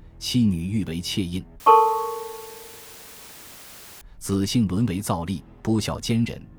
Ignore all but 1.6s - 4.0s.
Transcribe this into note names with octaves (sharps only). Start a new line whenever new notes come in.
A4 A#4 A5 C6 C#6